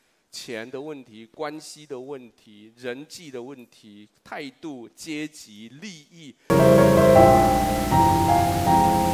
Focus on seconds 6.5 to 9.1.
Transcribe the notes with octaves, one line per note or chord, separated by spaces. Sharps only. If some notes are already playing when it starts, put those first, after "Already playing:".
Already playing: F2 C#3 E3 G3 A#4 C#5
C5 E5
A#4 C#5
C5 E5
A#1 G#2 F3 E5 G5
G1 F2 C3 E3 G5 A#5
F5 G#5
F2 E3 G#3 C4 G5 A#5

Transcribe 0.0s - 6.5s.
钱的问题、关系的问题、人际的问题、态度、阶级、利益